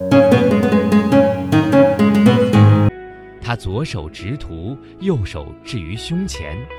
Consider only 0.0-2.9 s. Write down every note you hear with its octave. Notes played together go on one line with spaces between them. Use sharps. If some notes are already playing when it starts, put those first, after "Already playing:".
Already playing: F#2
C#3 C#4
B2 B3
G#3
B3
G#3
G#3
C#3 C#4
D#3 D#4
C#3 C#4
G#3
G#3
B2 B3
G#2 D#3 G#3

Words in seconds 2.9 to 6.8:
他左手执图，右手置于胸前，